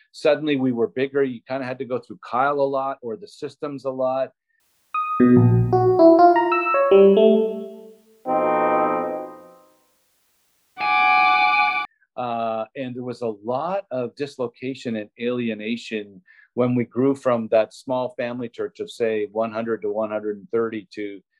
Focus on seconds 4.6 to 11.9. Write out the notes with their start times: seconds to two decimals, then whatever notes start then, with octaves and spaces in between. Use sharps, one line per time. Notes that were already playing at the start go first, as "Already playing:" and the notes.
4.94 D#6
5.20 B2
5.36 A#1
5.73 F#4
5.99 E4
6.19 F4
6.36 A#5
6.52 E6
6.74 C#5
6.91 G3
7.17 A3
8.28 F2 B2 C4 D#4
10.81 F#5 G#5 D6